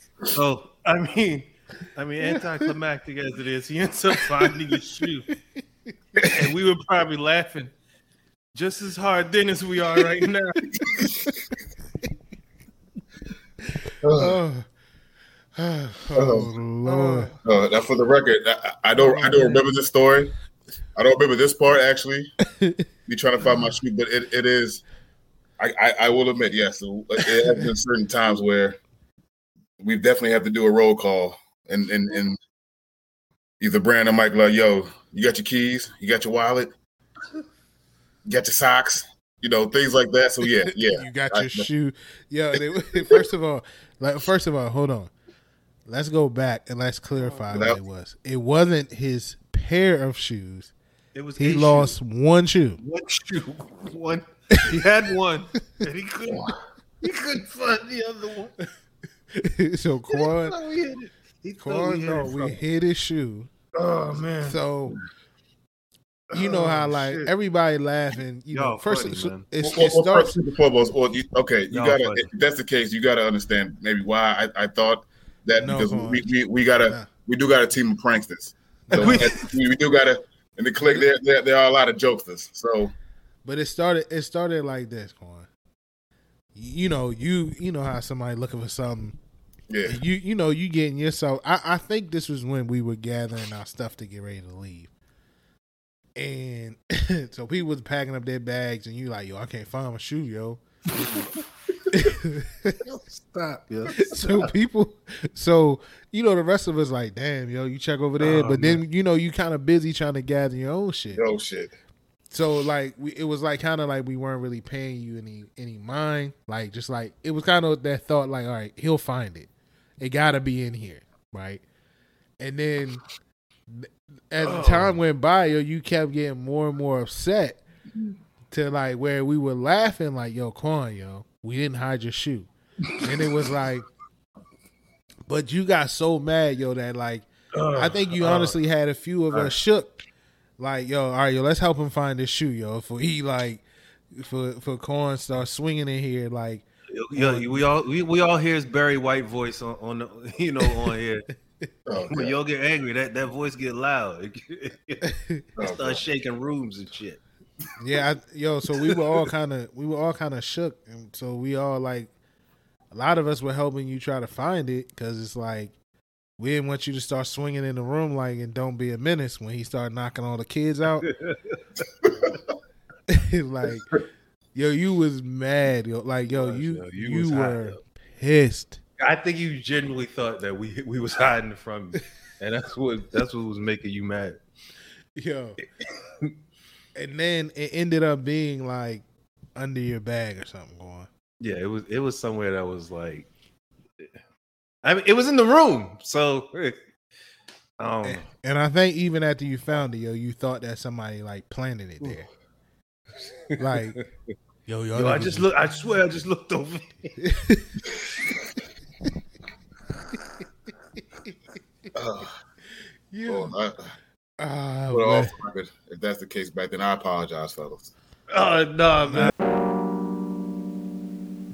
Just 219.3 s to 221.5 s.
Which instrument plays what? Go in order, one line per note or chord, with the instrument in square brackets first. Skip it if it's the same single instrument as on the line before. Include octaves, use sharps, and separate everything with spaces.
[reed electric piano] F#3 G3 A#3 D4